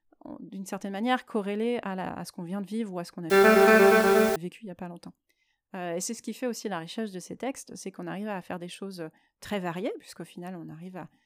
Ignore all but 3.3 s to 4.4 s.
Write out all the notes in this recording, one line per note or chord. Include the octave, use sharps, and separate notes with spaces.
G3
A3
G3
A3
G3
A3
G3
A3